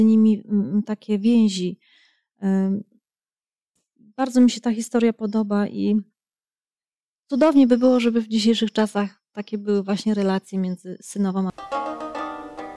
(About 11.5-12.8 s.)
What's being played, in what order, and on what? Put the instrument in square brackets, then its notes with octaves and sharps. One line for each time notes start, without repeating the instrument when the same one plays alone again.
[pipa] G4
D#3 F#3 A#3 C#4
D#4
D#4
D#3 G3 B3 D4
D#3 G3 B3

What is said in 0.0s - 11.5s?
nimi takie więzi. Y, Bardzo mi się ta historia podoba i cudownie by było, żeby w dzisiejszych czasach takie były właśnie relacje między synową